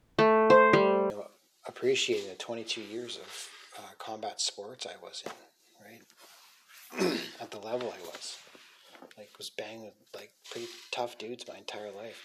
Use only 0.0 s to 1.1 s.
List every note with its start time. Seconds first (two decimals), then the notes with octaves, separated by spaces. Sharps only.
0.19 A3
0.50 C5
0.73 G3